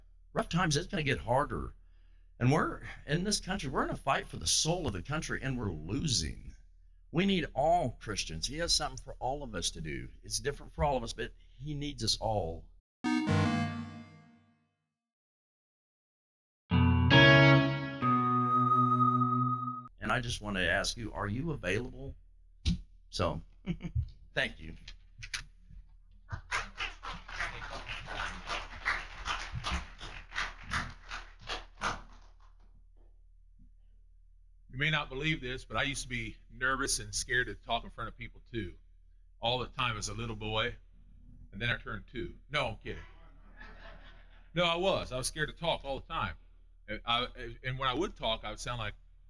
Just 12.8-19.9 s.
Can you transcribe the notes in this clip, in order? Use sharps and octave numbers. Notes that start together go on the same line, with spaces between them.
B3 D#4
G2 D#3 G#3
A#3
F2 B2
C#2 C#4 E4 A#4
B2 D#6